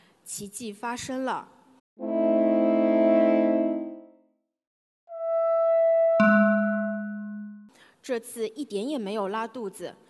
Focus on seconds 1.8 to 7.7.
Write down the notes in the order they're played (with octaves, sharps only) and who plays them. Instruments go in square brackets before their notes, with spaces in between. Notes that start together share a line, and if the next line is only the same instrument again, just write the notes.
[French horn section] A3 C4 D#4 E4
[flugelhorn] E5
[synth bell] G#3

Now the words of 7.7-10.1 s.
这次一点也没有拉肚子，